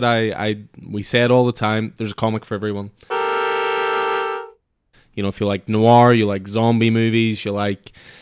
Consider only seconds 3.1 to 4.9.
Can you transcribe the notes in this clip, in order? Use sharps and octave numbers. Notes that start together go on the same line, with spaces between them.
G4 A4 A#4